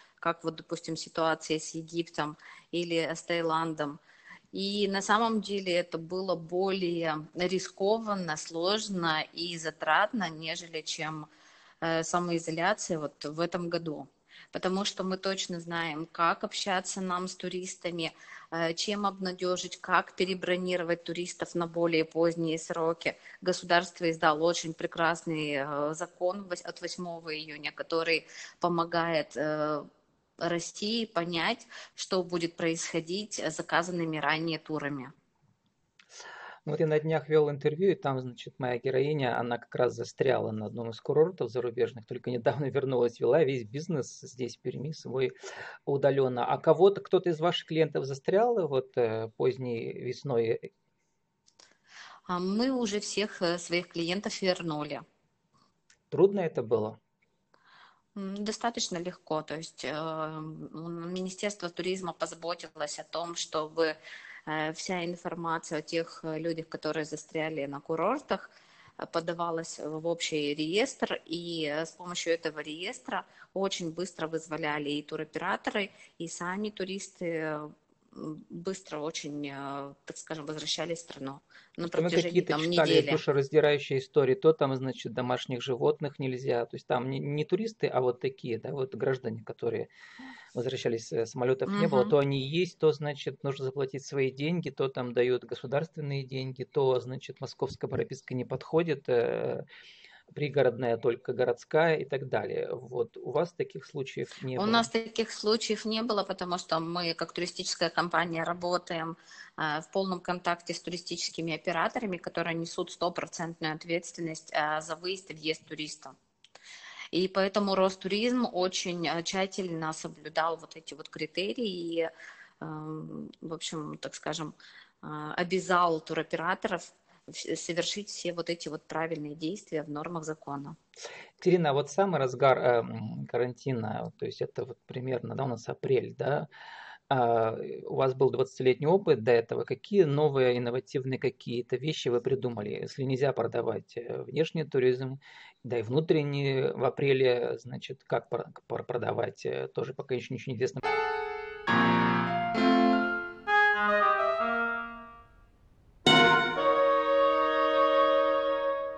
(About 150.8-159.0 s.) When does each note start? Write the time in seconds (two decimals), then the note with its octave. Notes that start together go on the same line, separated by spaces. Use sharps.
150.83 G#4 A4 F#5 A5
151.67 C2 A#2 F3 A#5 C#6 G#6
152.27 F5
152.55 A3 C4 F4
152.93 F6
153.48 G#4
153.75 G#3
153.88 D#5
154.01 G4
154.18 E5
154.40 A#3
156.06 F4 A#4 F#5
156.56 D#4 A#4 C#5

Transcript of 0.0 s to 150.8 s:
как вот, допустим, ситуация с Египтом или с Таиландом. И на самом деле это было более рискованно, сложно и затратно, нежели чем э, самоизоляция вот в этом году. Потому что мы точно знаем, как общаться нам с туристами, э, чем обнадежить, как перебронировать туристов на более поздние сроки. Государство издало очень прекрасный э, закон от 8 июня, который помогает России понять, что будет происходить с заказанными ранее турами. Ну, вот я на днях вел интервью, и там, значит, моя героиня, она как раз застряла на одном из курортов зарубежных, только недавно вернулась, вела весь бизнес здесь, в Перми, свой удаленно. А кого-то, кто-то из ваших клиентов застрял вот э, поздней весной? А мы уже всех э, своих клиентов вернули. Трудно это было? Достаточно легко. То есть э, Министерство туризма позаботилось о том, чтобы э, вся информация о тех э, людях, которые застряли на курортах, подавалась в общий реестр, и с помощью этого реестра очень быстро вызволяли и туроператоры, и сами туристы быстро очень, э, так скажем, возвращались в страну на протяжении там, читали недели. душераздирающие истории, то там, значит, домашних животных нельзя, то есть там не, не туристы, а вот такие, да, вот граждане, которые возвращались, э, самолетов угу. не было, то они есть, то, значит, нужно заплатить свои деньги, то там дают государственные деньги, то, значит, московская прописка не подходит, э, пригородная только городская и так далее. Вот у вас таких случаев не у было? У нас таких случаев не было, потому что мы как туристическая компания работаем э, в полном контакте с туристическими операторами, которые несут стопроцентную ответственность э, за выезд и въезд туристов. И поэтому Ростуризм очень э, тщательно соблюдал вот эти вот критерии и, в общем, так скажем, обязал туроператоров совершить все вот эти вот правильные действия в нормах закона. Катерина, вот самый разгар э, карантина, то есть это вот примерно, да, у нас апрель, да, у вас был 20-летний опыт до этого, какие новые инновативные какие-то вещи вы придумали? Если нельзя продавать э, внешний туризм, да и внутренний в апреле, значит, как продавать, э, тоже пока еще ничего не известно